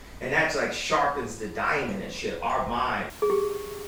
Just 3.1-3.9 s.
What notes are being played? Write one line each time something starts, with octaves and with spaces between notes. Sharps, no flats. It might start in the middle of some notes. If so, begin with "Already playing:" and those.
G#4
G4